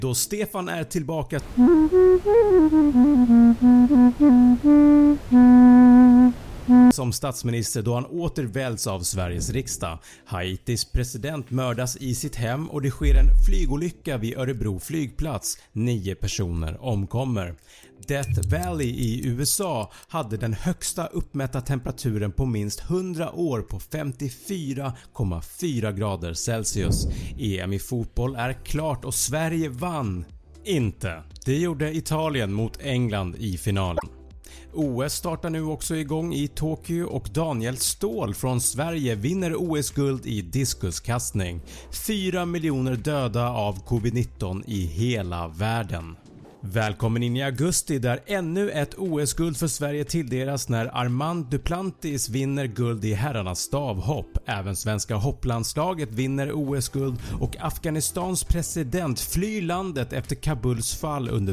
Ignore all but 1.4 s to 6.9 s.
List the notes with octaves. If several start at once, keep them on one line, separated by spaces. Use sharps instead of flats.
B3
F4
D#4
F#4
G#4
A#4
G#4
F#4
D#4
D#4
D4
B3
D4
B3
A#3
B3
D4
B3
D4
B3
D4
B3
B3